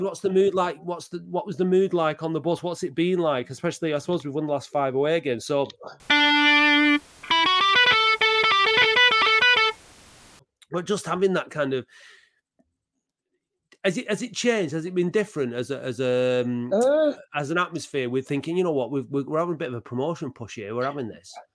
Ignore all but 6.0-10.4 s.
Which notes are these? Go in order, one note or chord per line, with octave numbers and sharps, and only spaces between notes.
D4
E4
F#4
G4
B4
B4
A4
A4
A4
G4
A4
B4
A4
B4
A4
G4
A4
B4
A4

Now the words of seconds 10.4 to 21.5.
we're just having that kind of. Has it has it changed? Has it been different as a as a um, uh, as an atmosphere? We're thinking, you know what, we've, we're having a bit of a promotion push here. We're having this